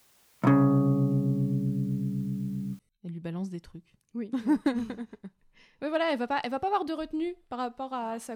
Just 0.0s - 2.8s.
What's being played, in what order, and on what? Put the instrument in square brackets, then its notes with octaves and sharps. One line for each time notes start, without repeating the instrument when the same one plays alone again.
[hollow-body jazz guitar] C2 C#3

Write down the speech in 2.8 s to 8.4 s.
elle lui balance des trucs. Oui. Oui, voilà, elle va pas, elle va pas avoir de retenue par rapport à sa